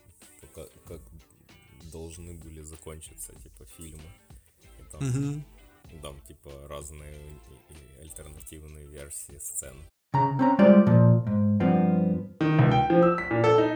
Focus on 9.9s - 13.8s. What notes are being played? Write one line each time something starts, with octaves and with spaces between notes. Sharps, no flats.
C#3 A#5
C4 C#4 A#5
G3 G#3 F4 C5 D5
A#2 F3
G#2
G2 F3 B3 C4
D#3
C#2
G5
F3
E6
B6
A#2
A4
D#4